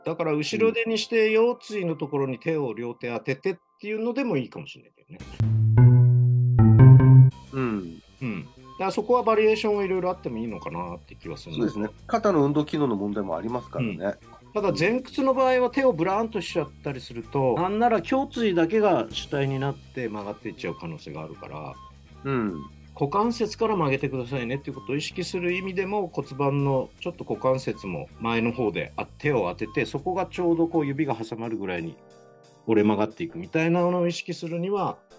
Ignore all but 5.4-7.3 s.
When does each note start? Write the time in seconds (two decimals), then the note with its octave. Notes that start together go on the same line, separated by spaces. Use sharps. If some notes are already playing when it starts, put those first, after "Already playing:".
Already playing: A2
5.78 B2
6.59 A2
6.79 C3
7.00 C3